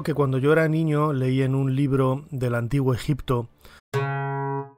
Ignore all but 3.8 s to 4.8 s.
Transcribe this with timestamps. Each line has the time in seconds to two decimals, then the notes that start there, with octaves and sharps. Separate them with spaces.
3.94 C#3